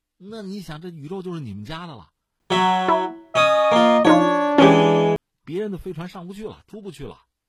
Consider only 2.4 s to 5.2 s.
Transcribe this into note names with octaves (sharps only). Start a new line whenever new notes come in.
F#3 E5
E4
C#4 D#5 D#6
A#3 F4
F3 D4 D#4 F4 C#5
E3 G#3 C#4 G4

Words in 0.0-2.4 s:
那你想，这宇宙就是你们家的了，